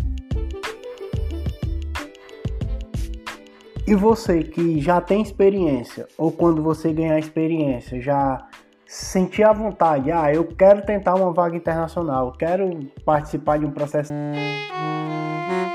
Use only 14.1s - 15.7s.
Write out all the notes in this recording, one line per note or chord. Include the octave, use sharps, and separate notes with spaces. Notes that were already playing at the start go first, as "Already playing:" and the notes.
Already playing: D3
G#4
D#3 F#4
F4
F#3